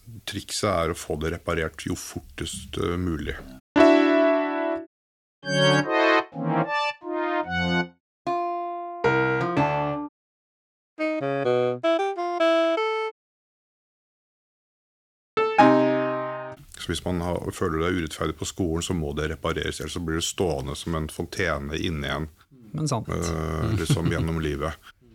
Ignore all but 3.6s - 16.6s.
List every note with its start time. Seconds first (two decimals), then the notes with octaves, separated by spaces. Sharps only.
3.76 D4 E4 F#4 E5
5.45 D3 F#3 C#4 C#5 G6
5.84 E4 F#4 A4 C5 D#5
6.34 D#3 E3 A#3 C4 C#4
6.66 D5 A5
7.03 D#4 F4
7.45 F2 F3 F#5
8.27 F4
9.04 C2 A#4
9.41 F3
9.57 D2 D4 A5
10.99 D#4
11.21 C#3
11.45 B2
11.84 E4
11.99 G4
12.17 F4
12.40 E4
12.77 A4
15.37 A4
15.58 C3 D#4 G#5